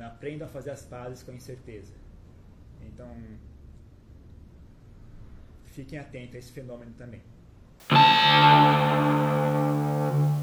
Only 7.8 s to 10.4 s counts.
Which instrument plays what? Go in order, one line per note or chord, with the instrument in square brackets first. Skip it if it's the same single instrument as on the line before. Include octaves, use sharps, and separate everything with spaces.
[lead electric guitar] D2 A5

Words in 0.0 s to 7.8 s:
aprenda a fazer as pazes com a incerteza. Então, fiquem atentos a esse fenômeno também.